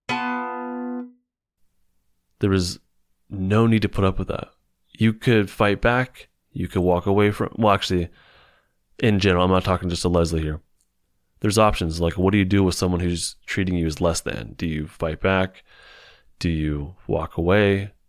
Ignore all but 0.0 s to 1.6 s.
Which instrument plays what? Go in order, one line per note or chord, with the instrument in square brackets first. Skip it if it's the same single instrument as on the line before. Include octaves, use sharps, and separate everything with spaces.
[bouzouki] B3 F4 A5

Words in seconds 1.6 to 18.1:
There is no need to put up with that. You could fight back. You could walk away from. Well, actually, in general, I'm not talking just to Leslie here. There's options like what do you do with someone who's treating you as less than? Do you fight back? Do you walk away?